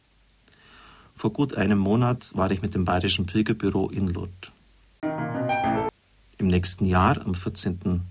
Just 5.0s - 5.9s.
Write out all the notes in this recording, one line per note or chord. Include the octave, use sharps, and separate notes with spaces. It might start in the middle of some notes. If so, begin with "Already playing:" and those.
D#3
A#2
B2
G5
A1
A4